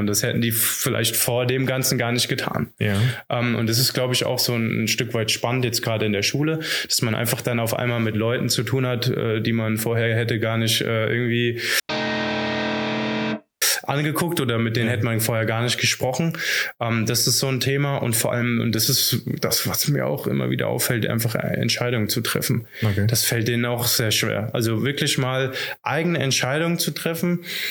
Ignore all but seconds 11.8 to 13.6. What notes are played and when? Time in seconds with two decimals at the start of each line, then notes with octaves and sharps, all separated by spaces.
11.90 A3 D#4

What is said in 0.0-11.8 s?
Und das hätten die vielleicht vor dem Ganzen gar nicht getan. Ja. Ähm, und das ist, glaube ich, auch so ein, ein, Stück weit spannend jetzt gerade in der Schule, dass man einfach dann auf einmal mit Leuten zu tun hat, äh, die man vorher hätte gar nicht äh, irgendwie